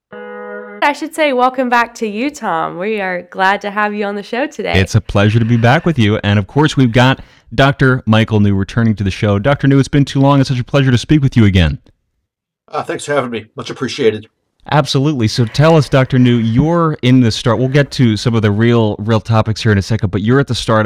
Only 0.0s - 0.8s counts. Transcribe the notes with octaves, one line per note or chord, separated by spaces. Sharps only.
G#3 B4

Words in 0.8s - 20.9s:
I should say welcome back to you, Tom. We are glad to have you on the show today. It's a pleasure to be back with you. And of course, we've got Dr. Michael New returning to the show. Dr. New, it's been too long. It's such a pleasure to speak with you again. Uh, thanks for having me. Much appreciated. Absolutely. So tell us, Dr. New, you're in the start. We'll get to some of the real, real topics here in a second, but you're at the start